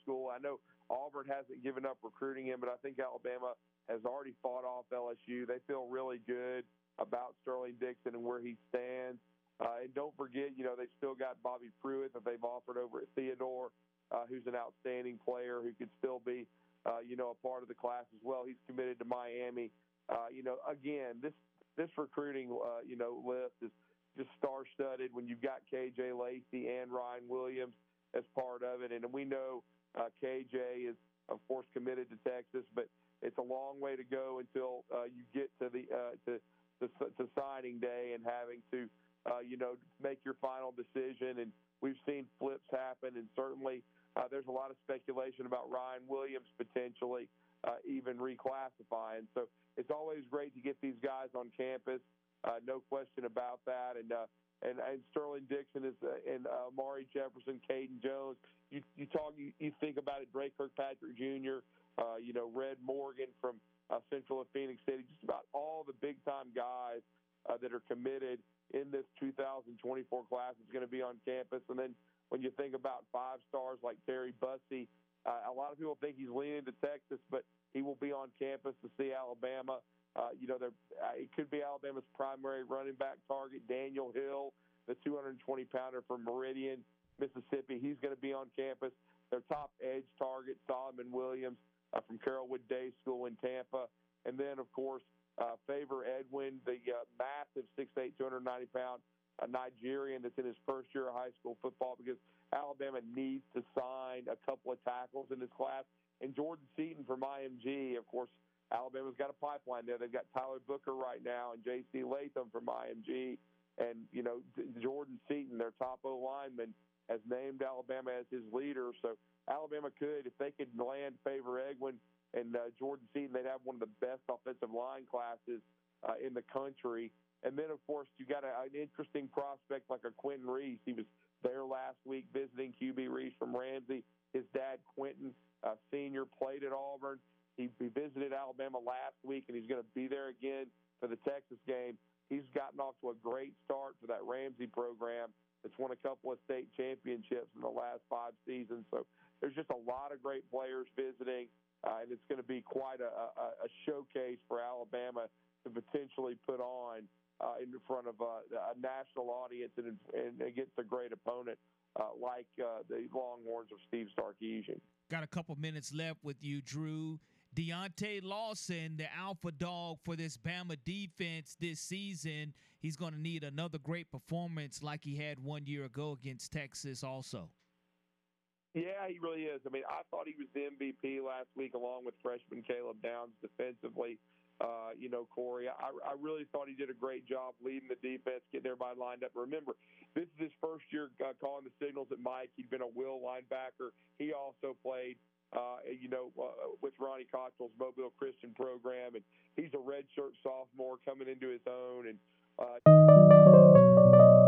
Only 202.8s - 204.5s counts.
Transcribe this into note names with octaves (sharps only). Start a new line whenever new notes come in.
D#3 D#5
D5
F#3
D5
F#3 C#5
C5
B2 C#5
D5
B2
D5
D#5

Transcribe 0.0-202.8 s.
school. I know Auburn hasn't given up recruiting him, but I think Alabama has already fought off LSU. They feel really good about Sterling Dixon and where he stands. Uh, and don't forget, you know, they've still got Bobby Pruitt that they've offered over at Theodore, uh, who's an outstanding player who could still be, uh, you know, a part of the class as well. He's committed to Miami. Uh, you know, again, this this recruiting, uh, you know, list is just star-studded when you've got KJ Lacey and Ryan Williams as part of it, and we know uh, KJ is, of course, committed to Texas, but it's a long way to go until uh, you get to the uh, to, to to signing day and having to uh, you know, make your final decision. And we've seen flips happen, and certainly uh, there's a lot of speculation about Ryan Williams potentially uh, even reclassifying. So it's always great to get these guys on campus. Uh, no question about that. And uh, and, and Sterling Dixon is uh, and uh, Mari Jefferson, Caden Jones. You you talk you, you think about it. Drake Kirkpatrick Jr. Uh, you know Red Morgan from uh, Central of Phenix City. Just about all the big time guys uh, that are committed in this 2024 class is going to be on campus. And then when you think about five stars like Terry Bussey, uh, a lot of people think he's leaning to Texas, but he will be on campus to see Alabama. Uh, you know, uh, it could be Alabama's primary running back target, Daniel Hill, the 220 pounder from Meridian, Mississippi. He's going to be on campus. Their top edge target, Solomon Williams uh, from Carrollwood Day School in Tampa. And then, of course, uh, Favour Edwin, the uh, massive 6'8, 290 pound uh, Nigerian that's in his first year of high school football because Alabama needs to sign a couple of tackles in this class. And Jordan Seaton from IMG, of course, Alabama's got a pipeline there. They've got Tyler Booker right now and J.C. Latham from IMG. And, you know, Jordan Seaton, their top O lineman, has named Alabama as his leader. So Alabama could, if they could land Favour Edwin and uh, Jordan Seaton, they'd have one of the best offensive line classes uh, in the country. And then, of course, you got a, an interesting prospect like a Quentin Reese. He was there last week visiting QB Reese from Ramsay. His dad, Quentin, uh, senior, played at Auburn. He, he visited Alabama last week, and he's going to be there again for the Texas game. He's gotten off to a great start for that Ramsay program that's won a couple of state championships in the last five seasons. So there's just a lot of great players visiting, uh, and it's going to be quite a, a, a showcase for Alabama to potentially put on uh, in front of uh, a national audience and, and against a great opponent uh, like uh, the Longhorns of Steve Sarkisian. Got a couple minutes left with you, Drew. Deontae Lawson, the alpha dog for this Bama defense this season, he's going to need another great performance like he had one year ago against Texas, also. Yeah, he really is. I mean, I thought he was the MVP last week, along with freshman Caleb Downs defensively. Uh, you know, Corey, I, I really thought he did a great job leading the defense, getting everybody lined up. Remember, this is his first year uh, calling the signals at Mike. He'd been a will linebacker. He also played uh, you know, uh, with Ronnie Cottrell's Mobile Christian program, and he's a redshirt sophomore coming into his own, and uh,